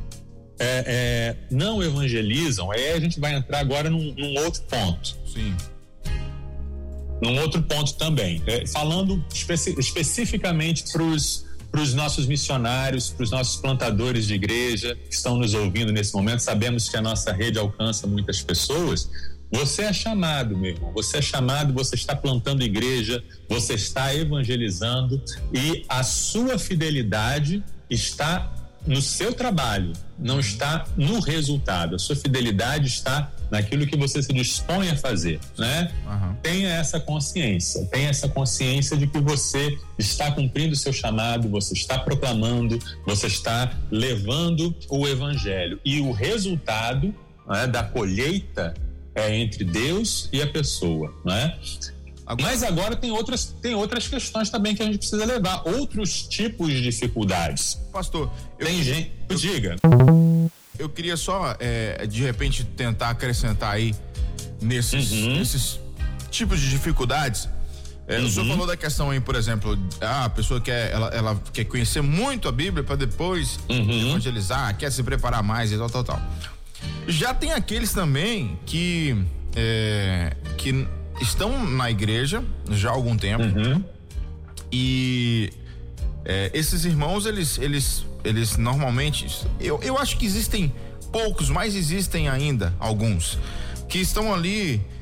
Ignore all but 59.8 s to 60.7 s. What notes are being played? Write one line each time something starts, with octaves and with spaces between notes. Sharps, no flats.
E3
B2
C3
E3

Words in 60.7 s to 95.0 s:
Eu queria só, é, de repente, tentar acrescentar aí nesses, uhum. nesses tipos de dificuldades. É, uhum. O senhor uhum. falou da questão aí, por exemplo, a pessoa quer, ela, ela quer conhecer muito a Bíblia para depois uhum. evangelizar, quer se preparar mais e tal, tal, tal. Já tem aqueles também que é, que estão na igreja já há algum tempo uhum. e é, esses irmãos eles eles eles normalmente eu, eu acho que existem poucos mas existem ainda alguns que estão ali